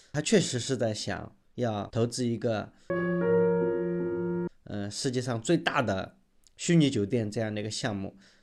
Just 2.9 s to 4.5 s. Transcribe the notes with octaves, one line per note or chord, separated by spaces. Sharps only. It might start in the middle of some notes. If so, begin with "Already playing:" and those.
Already playing: F3 C#5
F3 A#4
F3
F3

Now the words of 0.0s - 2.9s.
他确实是在想。要投资一个，